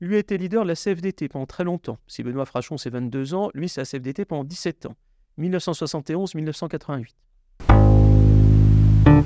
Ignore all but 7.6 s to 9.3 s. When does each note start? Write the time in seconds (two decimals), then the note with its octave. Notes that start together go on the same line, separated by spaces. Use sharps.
7.69 G#1
9.06 D#1 D3